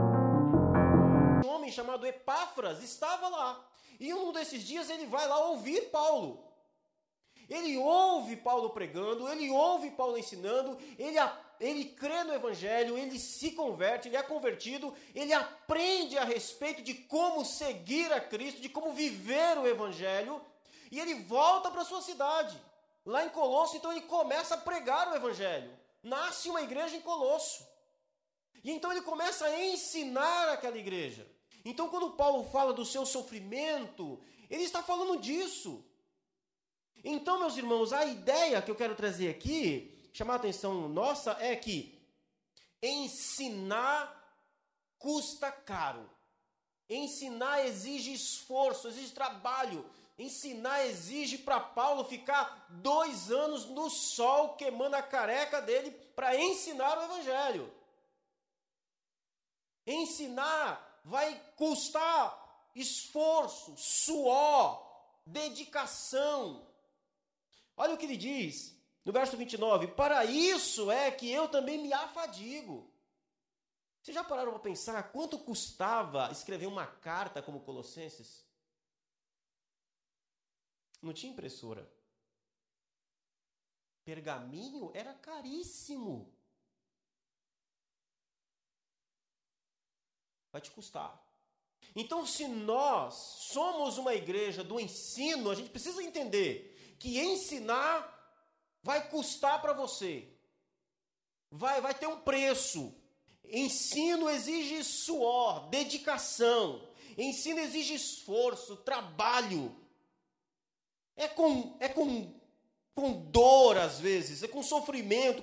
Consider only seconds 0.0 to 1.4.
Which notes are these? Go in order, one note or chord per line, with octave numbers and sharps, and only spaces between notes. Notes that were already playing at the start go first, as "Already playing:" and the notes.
Already playing: A#2 F#3 A3 C4
C4
D3
F1
F2
F1
D3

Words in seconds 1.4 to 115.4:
homem chamado Epáfras estava lá. E um desses dias ele vai lá ouvir Paulo. Ele ouve Paulo pregando, ele ouve Paulo ensinando, ele, ele crê no Evangelho, ele se converte, ele é convertido, ele aprende a respeito de como seguir a Cristo, de como viver o Evangelho, e ele volta para sua cidade, lá em Colosso, então ele começa a pregar o Evangelho. Nasce uma igreja em Colosso. E então ele começa a ensinar aquela igreja. Então, quando Paulo fala do seu sofrimento, ele está falando disso. Então, meus irmãos, a ideia que eu quero trazer aqui, chamar a atenção nossa, é que ensinar custa caro. Ensinar exige esforço, exige trabalho. Ensinar exige para Paulo ficar dois anos no sol queimando a careca dele para ensinar o Evangelho. Ensinar vai custar esforço, suor, dedicação. Olha o que ele diz no verso 29: Para isso é que eu também me afadigo. Vocês já pararam para pensar quanto custava escrever uma carta como Colossenses? Não tinha impressora. Pergaminho era caríssimo. Vai te custar. Então, se nós somos uma igreja do ensino, a gente precisa entender que ensinar vai custar para você. Vai, vai ter um preço. Ensino exige suor, dedicação. Ensino exige esforço, trabalho. É com, é com, com dor às vezes, é com sofrimento,